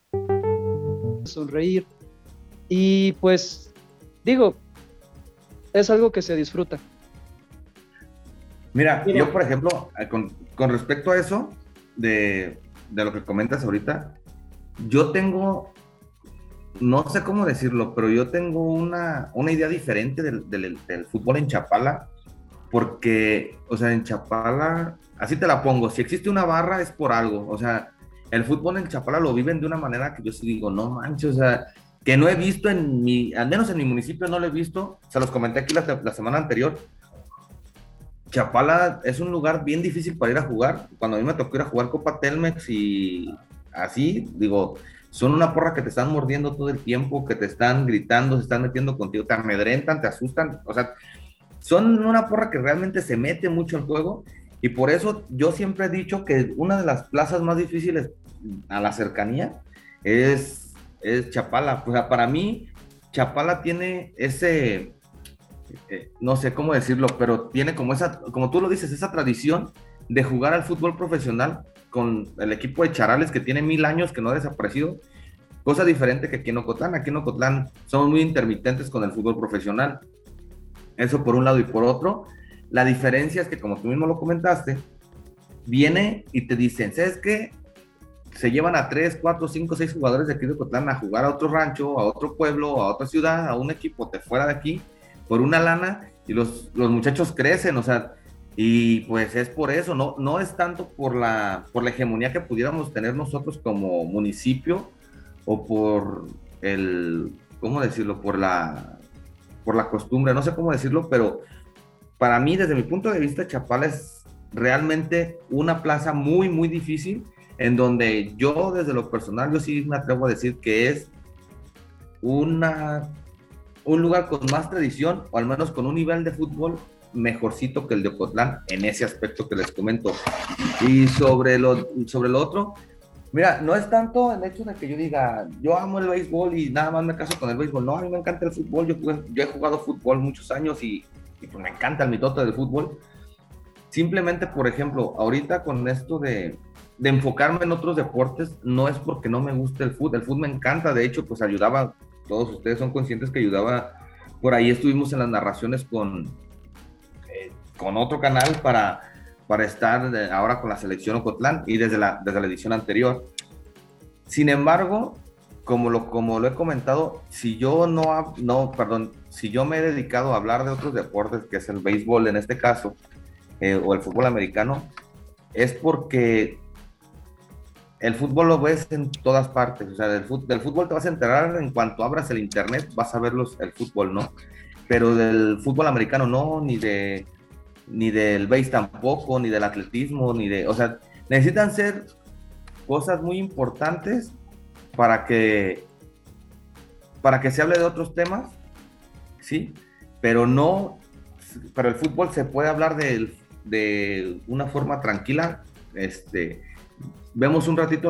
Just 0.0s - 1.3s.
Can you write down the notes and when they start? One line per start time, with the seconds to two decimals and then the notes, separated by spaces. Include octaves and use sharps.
0.14 G2 G4
0.29 G2 G4
0.43 G2 A4
0.59 G2
0.74 D3
0.89 G2
1.04 A#2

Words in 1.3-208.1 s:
sonreír, y pues digo, es algo que se disfruta. Mira, yo por ejemplo, eh, con, con respecto a eso, de, de, lo que comentas ahorita, yo tengo, no sé cómo decirlo, pero yo tengo una, una idea diferente del, del, fútbol en Chapala, porque, o sea, en Chapala, así te la pongo, si existe una barra es por algo, o sea, el fútbol en Chapala lo viven de una manera que yo sí digo, no manches, o sea, que no he visto en mi, al menos en mi municipio no lo he visto, se los comenté aquí la semana anterior. Chapala es un lugar bien difícil para ir a jugar. Cuando a mí me tocó ir a jugar Copa Telmex y así, digo, son una porra que te están mordiendo todo el tiempo, que te están gritando, se están metiendo contigo, te amedrentan, te asustan, o sea, son una porra que realmente se mete mucho al juego y por eso yo siempre he dicho que una de las plazas más difíciles a la cercanía es es Chapala. O sea, para mí, Chapala tiene ese, eh, no sé cómo decirlo, pero tiene como esa, como tú lo dices, esa tradición de jugar al fútbol profesional con el equipo de Charales que tiene mil años que no ha desaparecido. Cosa diferente que aquí en Ocotlán. Aquí en Ocotlán somos muy intermitentes con el fútbol profesional. Eso por un lado y por otro. La diferencia es que, como tú mismo lo comentaste, viene y te dicen, ¿sabes qué? se llevan a 3, 4, 5, 6 jugadores de aquí de Cotlán a jugar a otro rancho, a otro pueblo, a otra ciudad, a un equipo de fuera de aquí, por una lana, y los, los muchachos crecen, o sea, y pues es por eso, no, no es tanto por la, por la hegemonía que pudiéramos tener nosotros como municipio, o por el, ¿cómo decirlo? Por la, por la costumbre, no sé cómo decirlo, pero para mí, desde mi punto de vista, Chapala es realmente una plaza muy, muy difícil en donde yo desde lo personal, yo sí me atrevo a decir que es una, un lugar con más tradición, o al menos con un nivel de fútbol mejorcito que el de Ocotlán en ese aspecto que les comento. Y sobre lo, sobre lo otro, mira, no es tanto el hecho de que yo diga, yo amo el béisbol y nada más me caso con el béisbol. No, a mí me encanta el fútbol. Yo, yo he jugado fútbol muchos años y, y pues me encanta el mitote del fútbol. Simplemente, por ejemplo, ahorita con esto de, de enfocarme en otros deportes no es porque no me guste el fútbol, el fútbol me encanta, de hecho, pues ayudaba, todos ustedes son conscientes que ayudaba, por ahí estuvimos en las narraciones con, eh, con otro canal para, para estar ahora con la selección Ocotlán y desde la, desde la edición anterior. Sin embargo, como lo, como lo he comentado, si yo no, no, perdón, si yo me he dedicado a hablar de otros deportes, que es el béisbol en este caso, eh, o el fútbol americano, es porque el fútbol lo ves en todas partes, o sea, del fútbol, del fútbol te vas a enterar en cuanto abras el internet, vas a ver los, el fútbol, ¿no? Pero del fútbol americano no, ni de ni del base tampoco, ni del atletismo, ni de, o sea, necesitan ser cosas muy importantes para que para que se hable de otros temas, sí, pero no, pero el fútbol se puede hablar de, de una forma tranquila, este, vemos un ratito